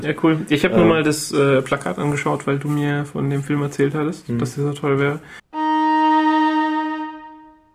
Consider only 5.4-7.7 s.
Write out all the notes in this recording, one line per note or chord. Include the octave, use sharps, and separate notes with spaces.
D#4 A#5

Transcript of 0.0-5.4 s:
ja cool. Ich habe Ähm. nur mal das äh, Plakat angeschaut, weil du mir von dem Film erzählt hattest, Mhm. dass der so toll wäre.